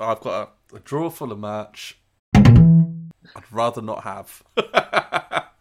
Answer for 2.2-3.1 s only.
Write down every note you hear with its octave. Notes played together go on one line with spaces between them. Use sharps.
G#2
A#2
E3